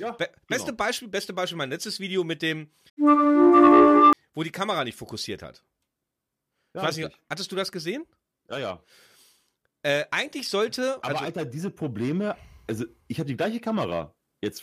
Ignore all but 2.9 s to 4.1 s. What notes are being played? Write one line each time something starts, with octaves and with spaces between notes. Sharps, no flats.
D4
D6
D4
F4
D4 D6
C#6
G#4 D6
G#4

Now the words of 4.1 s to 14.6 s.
wo die Kamera nicht fokussiert hat. ja, Ich weiß nicht, hattest du das gesehen? ja, ja. Äh, eigentlich sollte, Aber also, Alter, diese Probleme, also ich habe die gleiche Kamera, jetzt